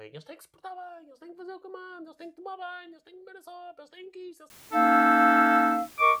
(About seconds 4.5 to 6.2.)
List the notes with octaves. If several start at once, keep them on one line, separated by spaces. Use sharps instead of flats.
A#3 C#4 D#4 A4 E5 F5
A#4 D#5 C#6 D6